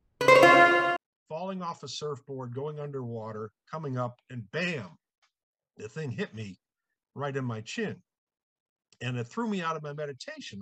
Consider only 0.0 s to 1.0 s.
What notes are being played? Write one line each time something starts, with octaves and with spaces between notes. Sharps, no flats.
B4
C5
C#5
F4